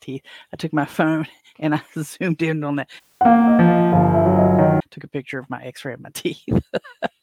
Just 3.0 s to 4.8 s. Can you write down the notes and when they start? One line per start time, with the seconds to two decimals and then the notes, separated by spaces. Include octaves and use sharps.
3.21 F#5
3.25 A#3 F5
3.47 D#5
3.59 F3
3.92 G1 F5
4.14 E5
4.26 F#3
4.37 D#5
4.58 D#3 C#5